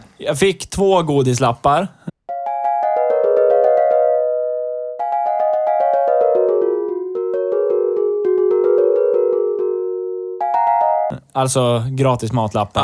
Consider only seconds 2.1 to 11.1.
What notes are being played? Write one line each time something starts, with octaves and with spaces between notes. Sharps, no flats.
C#5 F5
F5 G#5
F5 G#5
D#5 F#5
B4 D#5
A#4 C#5
G#4 B4
B4 D#5
C#5 F5
D#5 F#5
C#5 F5
B4 D#5
F5 G#5
F5 G#5
D#5 F#5
D#5 F#5
D#5 F#5
F5 G#5
C#5 F5
C#5 F5
B4 D#5
A#4 C#5
F#4 A#4
G#4
F4
F#4
F#4 A#4
A#4 C#5
G#4 B4
F#4 A#4
G#4
F#4
G#4
F#4 A#4
G#4 B4
A#4 C#5
G#4 B4
F#4 A#4
G#4
F#4 A#4
F5 G#5
F#5 A#5
F5 G#5
D#5 F#5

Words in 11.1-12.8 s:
alltså gratis matlappar.